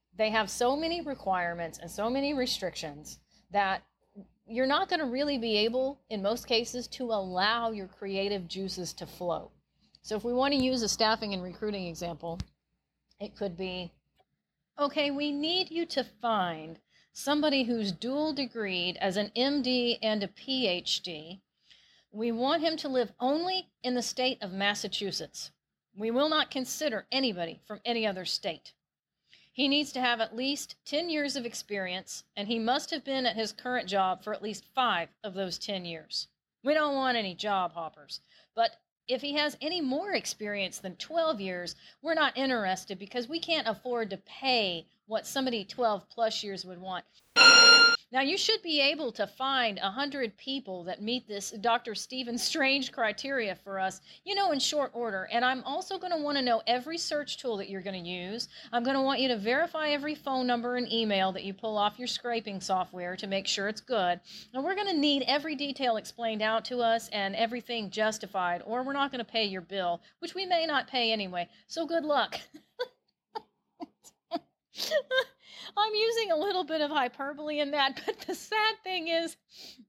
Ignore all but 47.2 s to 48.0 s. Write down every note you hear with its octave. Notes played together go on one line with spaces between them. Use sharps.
F6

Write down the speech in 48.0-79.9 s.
Now, you should be able to find 100 people that meet this Dr. Stephen Strange criteria for us, you know, in short order. And I'm also going to want to know every search tool that you're going to use. I'm going to want you to verify every phone number and email that you pull off your scraping software to make sure it's good. And we're going to need every detail explained out to us and everything justified, or we're not going to pay your bill, which we may not pay anyway. So good luck. I'm using a little bit of hyperbole in that, but the sad thing is,